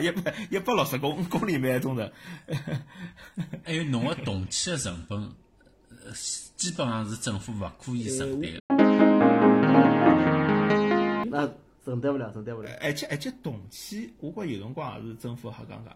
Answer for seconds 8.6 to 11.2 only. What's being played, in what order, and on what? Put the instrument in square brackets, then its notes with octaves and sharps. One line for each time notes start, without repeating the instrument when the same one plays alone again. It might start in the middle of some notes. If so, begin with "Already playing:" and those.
[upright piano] C#4
[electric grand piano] G#3 [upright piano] C4 D#4
[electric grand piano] G#3 [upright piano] C4 D#4
[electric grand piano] A#2 [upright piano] A#3 C#4
[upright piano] G#3 C4 [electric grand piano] D#4
[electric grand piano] D#3 [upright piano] C4
[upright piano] A#3 C#4
[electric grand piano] D#3
[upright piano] F4
[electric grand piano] F2 [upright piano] C4 D#4
[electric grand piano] D#3
G#3
G#3
F4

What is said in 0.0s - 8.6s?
一百一百六十公公里每个钟头。还有侬个动迁的成本，呃，基本上是政府勿可以承担的。